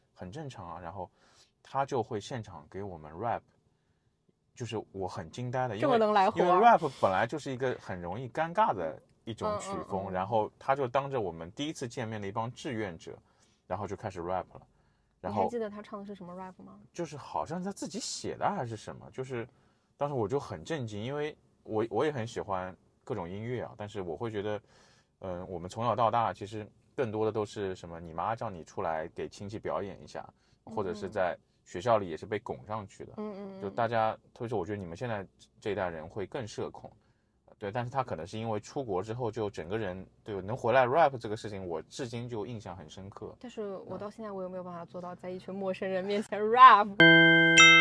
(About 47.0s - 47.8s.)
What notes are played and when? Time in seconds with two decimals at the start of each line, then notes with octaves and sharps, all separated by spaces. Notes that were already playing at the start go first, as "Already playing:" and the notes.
Already playing: E3 G6 C7 G7
47.57 E6 C7 E7 G7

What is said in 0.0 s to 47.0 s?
很正常啊，然后 他就会现场给我们 rap，就是我很惊呆的，因为能来因为 rap 本来就是一个很容易尴尬的一种曲风，嗯。然后他就当着我们第一次见面的一帮志愿者，然后就开始 rap 了，然后你还记得他唱的是什么 rap 吗？就是好像他自己写的还是什么，就是当时我就很震惊，因为我我也很喜欢各种音乐啊，但是我会觉得，嗯、我们从小到大其实更多的都是什么，你妈叫你出来给亲戚表演一下，或者是嗯。在学校里也是被拱上去的，嗯嗯，嗯就大家，特别是我觉得你们现在这一代人会更社恐，对，但是他可能是因为出国之后就整个人对能回来 rap 这个事情，我至今就印象很深刻。但是我嗯到现在我也没有办法做到在一群陌生人面前 rap？